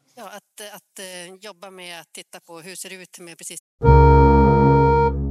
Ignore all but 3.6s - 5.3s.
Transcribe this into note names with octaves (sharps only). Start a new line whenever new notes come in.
C#2 A#4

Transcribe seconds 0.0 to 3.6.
Ja, att, att uh, jobba med att titta på hur ser det ut med precis